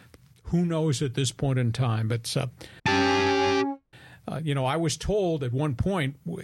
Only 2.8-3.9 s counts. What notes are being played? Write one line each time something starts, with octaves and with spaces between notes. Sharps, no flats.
C#4 G4 A5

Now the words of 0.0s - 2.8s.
Who knows at this point in time? But, uh,